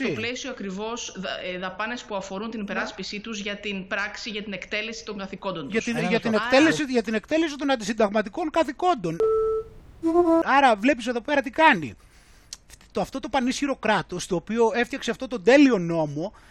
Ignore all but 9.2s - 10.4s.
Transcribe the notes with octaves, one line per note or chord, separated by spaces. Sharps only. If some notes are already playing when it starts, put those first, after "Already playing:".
Already playing: A4
E4
F4
E4